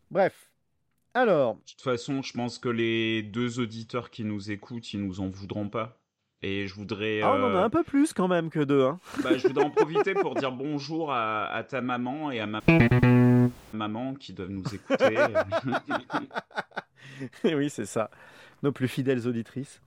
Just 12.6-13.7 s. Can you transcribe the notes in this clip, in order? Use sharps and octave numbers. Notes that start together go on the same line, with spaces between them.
E3
A#2
B2
B2